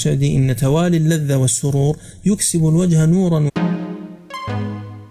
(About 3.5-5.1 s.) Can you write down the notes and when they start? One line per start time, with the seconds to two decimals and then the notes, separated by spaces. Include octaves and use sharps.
3.56 F3 F#3 G#3 D#4
4.30 C#5 C6
4.47 G#2 B3